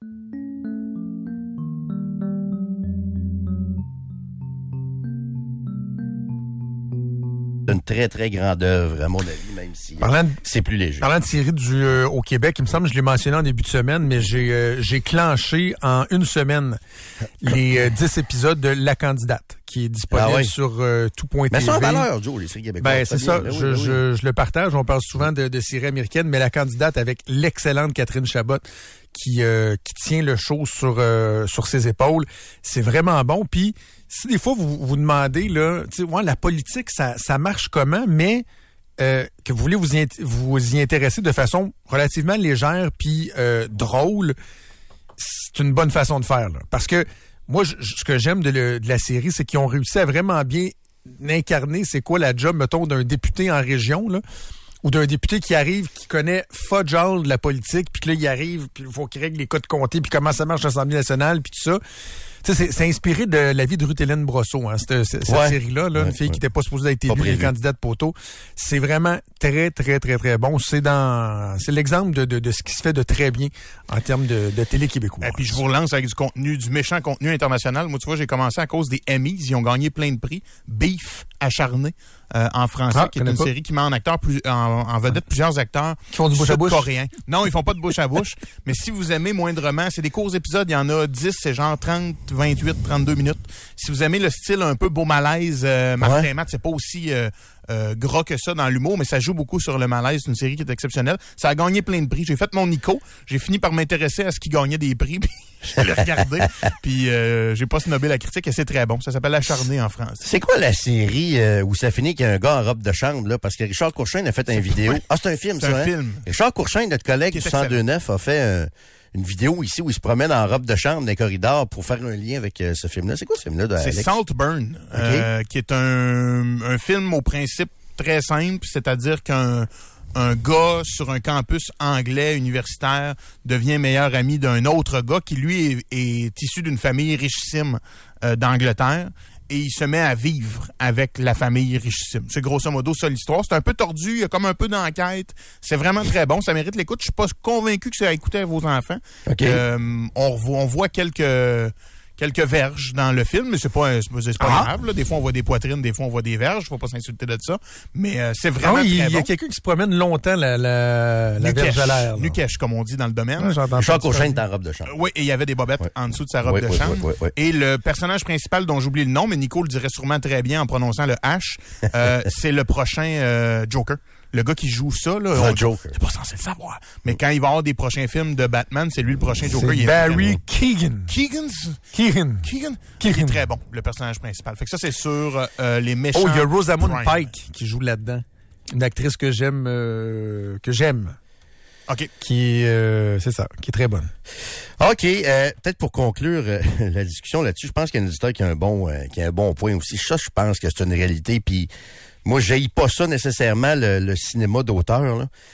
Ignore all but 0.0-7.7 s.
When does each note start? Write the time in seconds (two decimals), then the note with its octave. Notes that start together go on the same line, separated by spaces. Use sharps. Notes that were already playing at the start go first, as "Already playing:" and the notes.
0.02 A3
0.33 C#4
0.64 A3
0.96 F3
1.27 A#3
1.58 D#3
1.90 G3
2.21 G3
2.52 F#3
2.84 F2
3.15 F2
3.47 F#3
3.78 C3
4.10 F#3
4.42 C3
4.73 C3
5.04 A#3
5.35 B2
5.67 G3
5.98 A#3
6.30 B2
6.61 B2
6.92 B2
7.23 B2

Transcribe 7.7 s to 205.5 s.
une très très grande œuvre à mon avis, même si euh, c'est plus léger. Parlant de série du, euh, au Québec, il me semble, je l'ai mentionné en début de semaine, mais j'ai euh, j'ai clenché en une semaine les euh, 10 épisodes de La Candidate, qui est disponible Ah sur euh, tout.tv. Mais ça en valeur, Joe, les séries québécoises. Ben, c'est ça. bien. Ben oui, je, ben oui. je, je le partage. On parle souvent de, de séries américaines, mais la candidate avec l'excellente Catherine Chabot qui, euh, qui tient le show sur, euh, sur ses épaules, c'est vraiment bon. Puis, si des fois vous vous demandez, là, ouais, la politique, ça, ça marche comment, mais euh, que vous voulez vous y, vous y intéresser de façon relativement légère puis drôle, c'est une bonne façon de faire. Parce que moi, ce que j'aime de la série, c'est qu'ils ont réussi à vraiment bien incarner c'est quoi la job, mettons, d'un député en région. Là. Ou d'un député qui arrive, qui connaît fudge all de la politique, puis que là, il arrive, puis il faut qu'il règle les codes comtés, puis comment ça marche l'Assemblée nationale, puis tout ça. Tu sais, c'est- inspiré de la vie de Ruth Hélène Brosseau, hein, cette, cette Ouais. série-là, là, Ouais, une fille ouais. qui n'était pas supposée être élue, les candidats de poteau. C'est vraiment très, très, très, très bon. C'est dans, c'est l'exemple de, de, de ce qui se fait de très bien en termes de, de télé québécoise. Et puis je vous relance avec du contenu, du méchant contenu international. Moi, tu vois, j'ai commencé à cause des Emmys. Ils ont gagné plein de prix. Beef acharné euh, en français, Ah, qui est une pas. série qui met en acteur plus, en, en vedette plusieurs acteurs Qui font du bouche à bouche? sud-coréens. Non, ils font pas de bouche à bouche. mais si vous aimez moindrement, c'est des courts épisodes. Il y en a 10, c'est genre 30, 28, 32 minutes. Si vous aimez le style un peu beau malaise, euh, Martin Ouais. Matt, c'est pas aussi euh, euh, gras que ça dans l'humour, mais ça joue beaucoup sur le malaise. C'est une série qui est exceptionnelle. Ça a gagné plein de prix. J'ai fait mon Nico. J'ai fini par m'intéresser à ce qui gagnait des prix. puis je l'ai regardé. puis euh, j'ai pas snobé la critique et c'est très bon. Ça s'appelle Acharné en France. C'est quoi la série euh, où ça finit qu'il y a un gars en robe de chambre, là? Parce que Richard Courchain a fait une vidéo. Ah, c'est un film, C'est ça, un hein? film. Richard Courchain, notre collègue du est 1029, a fait euh, une vidéo ici où il se promène en robe de chambre dans les corridors pour faire un lien avec euh, ce film-là. C'est quoi ce film-là, C'est? Saltburn, euh, qui est un, un film au principe très simple, c'est-à-dire qu'un un gars sur un campus anglais universitaire devient meilleur ami d'un autre gars qui lui est, est issu d'une famille richissime euh, d'Angleterre et il se met à vivre avec la famille richissime. C'est grosso modo ça l'histoire. C'est un peu tordu, il y a comme un peu d'enquête. C'est vraiment très bon, ça mérite l'écoute. Je suis pas convaincu que c'est à écouter à vos enfants. Euh, on, on voit quelques quelques verges dans le film, mais c'est pas c'est pas, c'est pas Ah. grave. Là. Des fois on voit des poitrines, des fois on voit des verges. Faut pas s'insulter de ça, mais euh, c'est Ah vraiment oui, il y a quelqu'un qui se promène longtemps la, la, la verge à l'air. Nukesh, comme on dit dans le domaine. Ouais, ça. Courchain est en robe de chambre. Oui, et il y avait des bobettes Ouais. en dessous de sa robe Ouais, de chambre. Et le personnage principal dont j'oublie le nom, mais Nico le dirait sûrement très bien en prononçant le H, euh, c'est le prochain euh, Joker. Le gars qui joue ça, là. The on- Joker. C'est pas censé le savoir. Mais quand il va avoir des prochains films de Batman, c'est lui le prochain Joker. Il est Barry Keegan. Keegan? Keegan? Keegan? Keegan? Il est très bon, le personnage principal. Fait que ça, c'est sur euh, les méchants. Oh, il y a Rosamund Prime. Pike qui joue là-dedans. Une actrice que j'aime, euh, que j'aime, OK. qui, euh, c'est ça, qui est très bonne. OK, euh, peut-être pour conclure euh, la discussion là-dessus, je pense qu'il y a un auditeur qui a un bon euh, qui a un bon point aussi. Ça, je pense que c'est une réalité. Puis moi, je pas ça nécessairement le, le cinéma d'auteur.